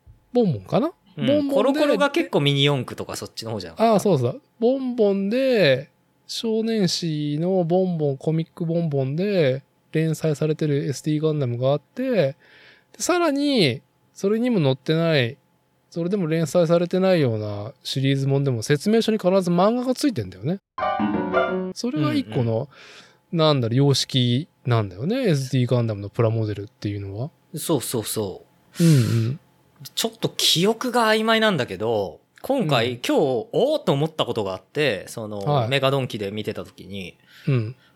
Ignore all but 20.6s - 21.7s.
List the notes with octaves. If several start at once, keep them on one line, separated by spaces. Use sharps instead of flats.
D5 D#5 F#5 G5 C6
G#3 D4 D#4
F2 F#3 D4 A#4
F#4 C5 D5 E5 F5
F#3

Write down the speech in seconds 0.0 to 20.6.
ボンボンかな、うん、ボンボンでコロコロが結構ミニ四駆とかそっちの方じゃなああ、そうそう。ボンボンで、少年誌のボンボン、コミックボンボンで連載されてる SD ガンダムがあって、でさらに、それにも載ってない、それでも連載されてないようなシリーズもんでも説明書に必ず漫画がついてんだよね。